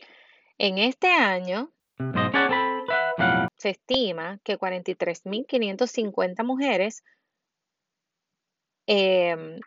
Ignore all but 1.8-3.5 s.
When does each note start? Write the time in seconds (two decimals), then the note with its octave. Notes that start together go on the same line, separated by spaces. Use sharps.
2.00 C3
2.14 B1 G#2 C5 D#5
2.34 C#4 G#4 C#5 D5 F#5 A5
2.49 C4 A4 B5
2.88 B4 E5 F#5
3.18 B1 F2 A2 G3 F5 F#5